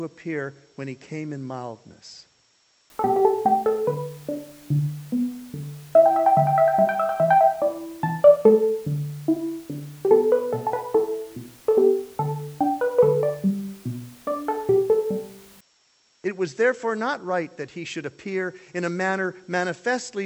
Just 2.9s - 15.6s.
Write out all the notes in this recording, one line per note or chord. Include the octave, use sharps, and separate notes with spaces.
A4
B2 G4
G4
A4
A3 G4
A4
D3 B4
D4
D3
B3
D3
E4 E5
G5
E5
G5
D3 E5
G5
E5
G5
G3 E5
G5
E5
G5
E3 E5
G5
E5
E4 D5
E3 A5
D5
A3 A4
D3
E4
D3
G4
B3 A4
B4
B2 A4
A4
B4
E4 A4
B2
A4
B3 G4
D3 A4
D4 G5
B4
B4
D3 A4
D5
G3
B2
D4 D5
A4
B2 G4
A4
G3